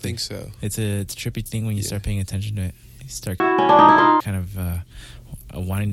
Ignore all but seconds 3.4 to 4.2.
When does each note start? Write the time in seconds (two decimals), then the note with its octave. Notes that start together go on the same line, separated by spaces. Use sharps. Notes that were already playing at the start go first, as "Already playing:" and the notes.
Already playing: E4 F#4
3.58 C#4
3.69 D4
3.79 D#4
3.88 E4
3.98 D#4 F4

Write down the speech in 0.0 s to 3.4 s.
think so. It's a it's a trippy thing when you Yeah. start paying attention to it. You start